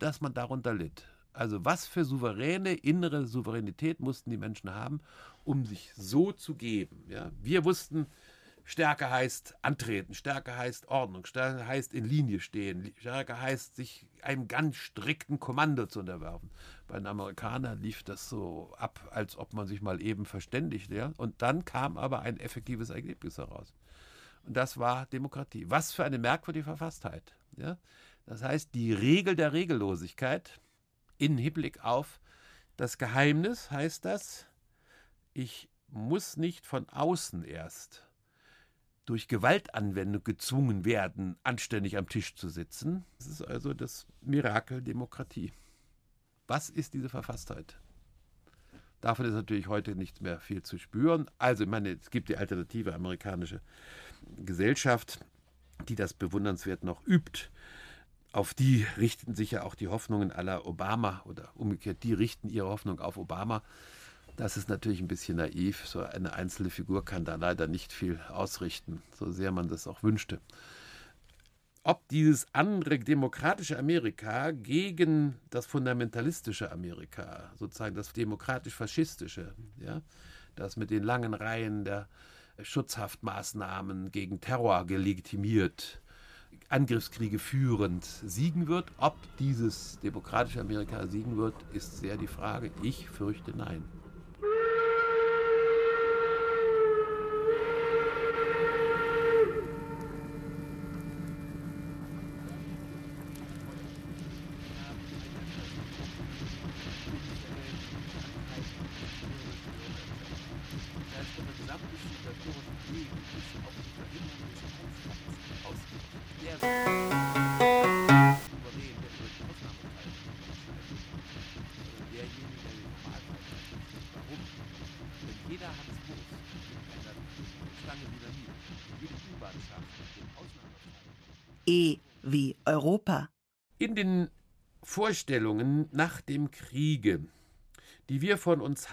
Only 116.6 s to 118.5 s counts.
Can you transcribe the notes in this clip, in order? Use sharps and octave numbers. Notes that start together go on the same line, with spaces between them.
B3
F#3
C#3
C#3
B3
F#3
C#3